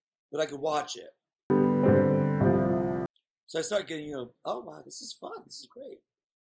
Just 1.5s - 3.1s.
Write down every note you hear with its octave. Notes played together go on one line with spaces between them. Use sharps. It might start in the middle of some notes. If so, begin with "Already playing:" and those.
Already playing: D3 G3 B3
D3 G3 C4
C2 C3 F3